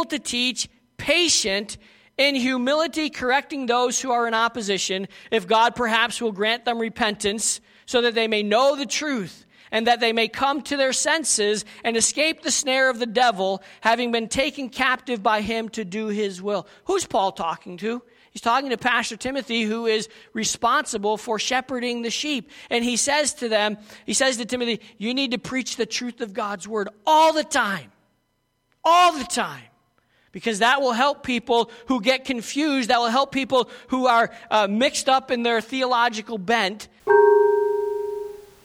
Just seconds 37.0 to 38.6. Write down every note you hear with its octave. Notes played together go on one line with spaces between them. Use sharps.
G4 G#4 G#5 A#5 G6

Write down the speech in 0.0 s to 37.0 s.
to teach, patient, in humility correcting those who are in opposition, if God perhaps will grant them repentance, so that they may know the truth and that they may come to their senses and escape the snare of the devil, having been taken captive by him to do his will. Who's Paul talking to? He's talking to Pastor Timothy, who is responsible for shepherding the sheep. And he says to them, he says to Timothy, you need to preach the truth of God's word all the time. All the time. Because that will help people who get confused. That will help people who are uh, mixed up in their theological bent.